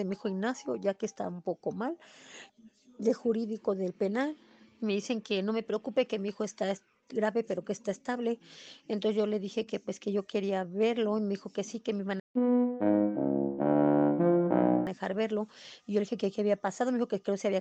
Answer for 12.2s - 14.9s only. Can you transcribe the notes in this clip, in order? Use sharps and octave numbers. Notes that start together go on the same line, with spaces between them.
B3
G#2
C#2
D2
F3
B1